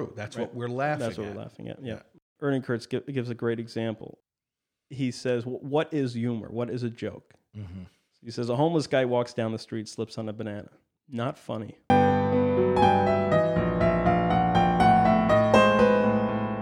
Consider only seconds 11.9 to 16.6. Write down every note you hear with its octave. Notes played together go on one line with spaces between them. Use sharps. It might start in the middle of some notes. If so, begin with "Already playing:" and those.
Already playing: G2 D3 B3 G5
B3
B3
F#3
G#5
G2 G5
F#3 E5
E3 D#5
A#1
A#1 E5
A#1 F5
A#1 F#5
A#1 G5
A2 F#5
A2 E5
A2 D#5
G#3 C5
G#3 B4
A2
A2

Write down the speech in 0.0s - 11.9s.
Right. That's right. what we're laughing. That's what at. we're laughing at. Yeah. yeah. Ernie Kurtz gi- gives a great example. He says, "What is humor? What is a joke?" Mm-hmm. He says, "A homeless guy walks down the street, slips on a banana. Not funny.